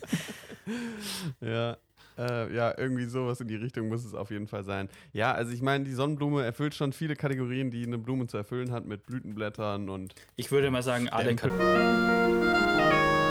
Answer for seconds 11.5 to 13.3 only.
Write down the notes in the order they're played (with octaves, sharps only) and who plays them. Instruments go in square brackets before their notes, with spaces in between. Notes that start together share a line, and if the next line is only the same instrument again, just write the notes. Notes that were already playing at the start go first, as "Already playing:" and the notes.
Already playing: [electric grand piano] F#3 A#4
[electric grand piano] F4 [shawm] D#5
[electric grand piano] A#3 [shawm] F5
[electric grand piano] A#3
A#4
F4
[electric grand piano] D#4 [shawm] F5
[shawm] F5
[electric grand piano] G#3
[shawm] F5
[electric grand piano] D#3 [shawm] D#5
[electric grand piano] D#3 [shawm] C#5
[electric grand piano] D#4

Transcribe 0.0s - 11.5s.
Ja. Äh, ja, irgendwie sowas in die Richtung muss es auf jeden Fall sein. Ja, also ich meine, die Sonnenblume erfüllt schon viele Kategorien, die eine Blume zu erfüllen hat, mit Blütenblättern und. Ich würde mal sagen, alle Stempel.